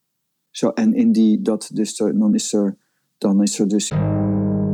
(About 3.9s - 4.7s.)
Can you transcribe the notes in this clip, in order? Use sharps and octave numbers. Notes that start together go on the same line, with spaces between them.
G#1 G#2 D#3 G3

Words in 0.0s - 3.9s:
Zo, en in die, dat dus dan, is er, dan is er dus